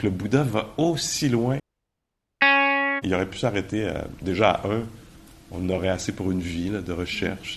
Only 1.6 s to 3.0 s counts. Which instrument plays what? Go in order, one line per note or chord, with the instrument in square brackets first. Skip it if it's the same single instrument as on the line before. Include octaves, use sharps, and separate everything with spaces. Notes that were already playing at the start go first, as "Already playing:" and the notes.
[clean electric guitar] C#4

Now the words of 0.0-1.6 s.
le Bouddha va aussi loin.